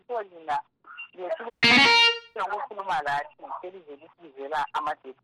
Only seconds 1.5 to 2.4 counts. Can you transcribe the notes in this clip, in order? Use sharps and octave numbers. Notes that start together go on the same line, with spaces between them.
A#3
B3
C#4
A#4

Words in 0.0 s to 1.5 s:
so lina lesuke